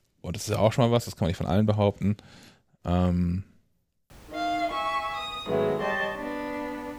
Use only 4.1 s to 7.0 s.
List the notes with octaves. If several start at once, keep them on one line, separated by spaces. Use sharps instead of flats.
D#3 D#5 F5
E5 G#5 C#6
D#6
G#2 D#3 F#3 G#3 A3 B3
G3 C#5 D#5 G5 A5 C6
B3 D4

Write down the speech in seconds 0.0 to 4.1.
und das ist ja auch schon mal was, das kann man nicht von allen behaupten. Ähm,